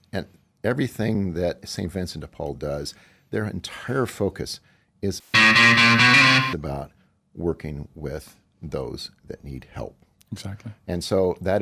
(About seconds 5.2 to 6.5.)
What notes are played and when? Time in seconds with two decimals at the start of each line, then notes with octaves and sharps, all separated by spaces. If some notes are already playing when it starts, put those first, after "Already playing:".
5.34 A2
5.55 A#2
5.77 A#2
5.99 B2
6.14 C#3
6.21 C3